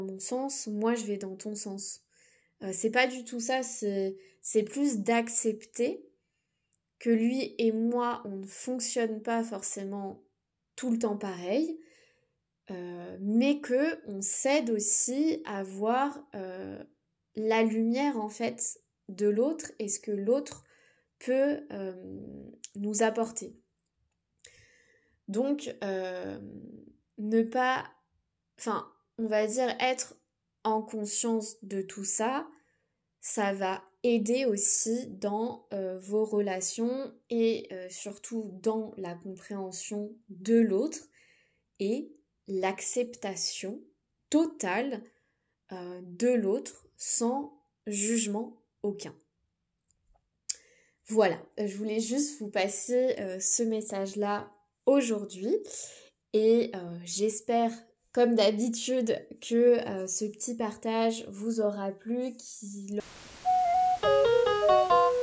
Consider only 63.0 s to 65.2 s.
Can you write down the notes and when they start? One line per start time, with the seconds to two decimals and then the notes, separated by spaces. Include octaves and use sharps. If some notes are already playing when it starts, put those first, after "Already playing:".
63.45 F#5
63.65 F5
63.74 F#5
64.03 G#4 D#5
64.07 C#5
64.25 A#4
64.32 B4
64.46 G#4
64.61 D#5
64.69 F#4
64.90 F4 B4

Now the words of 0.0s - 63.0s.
mon sens, moi je vais dans ton sens. Euh, c'est pas du tout ça, c'est c'est plus d'accepter que lui et moi on ne fonctionne pas forcément tout le temps pareil, mais que on s'aide aussi à voir la lumière en fait de l'autre et ce que l'autre peut euh, nous apporter. Donc, euh, ne pas, enfin, on va dire être en conscience de tout ça, ça va aider aussi dans euh, vos relations et surtout dans la compréhension de l'autre et l'acceptation totale de l'autre sans jugement aucun. Voilà, je voulais juste vous passer euh, ce message-là aujourd'hui et euh, j'espère comme d'habitude que euh, ce petit partage vous aura plu, qu'il